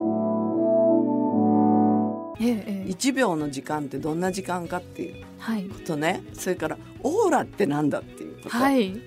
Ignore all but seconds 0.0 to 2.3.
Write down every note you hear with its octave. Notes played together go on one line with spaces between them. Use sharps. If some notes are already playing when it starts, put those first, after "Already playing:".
Already playing: A2 F#3 B3 D4 E4
B2 A3 D4 E4
D4
A2 F#3 B3 D4
E4